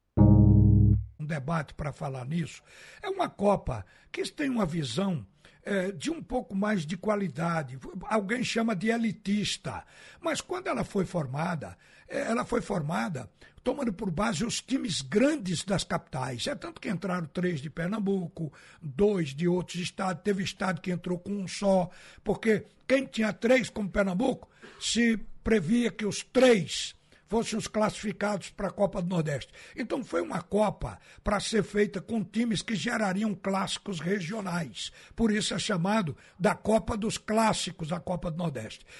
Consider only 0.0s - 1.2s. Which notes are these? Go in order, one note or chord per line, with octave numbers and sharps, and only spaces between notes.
C2 G#2